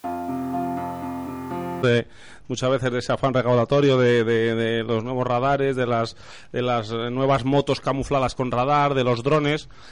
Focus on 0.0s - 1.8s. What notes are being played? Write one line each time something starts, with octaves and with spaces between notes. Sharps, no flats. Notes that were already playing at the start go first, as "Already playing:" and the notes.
F2 F4
C3
F3 F4
F2
F2
C3
F3